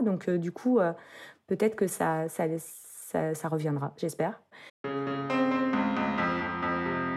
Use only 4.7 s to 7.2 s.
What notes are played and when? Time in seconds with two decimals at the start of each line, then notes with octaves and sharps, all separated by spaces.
4.84 C#3
5.07 C#3
5.30 C4
5.51 C4
5.73 C#2
5.97 C#2
6.18 F2
6.41 F2
6.62 F2
6.86 C3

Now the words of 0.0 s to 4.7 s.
Donc du coup, peut-être que ça, ça, ça reviendra, j'espère.